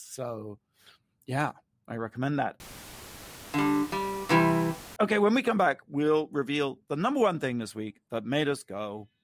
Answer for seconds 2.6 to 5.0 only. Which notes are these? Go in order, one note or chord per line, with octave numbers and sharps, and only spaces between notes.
D3 G3
G3
C3 E3 G3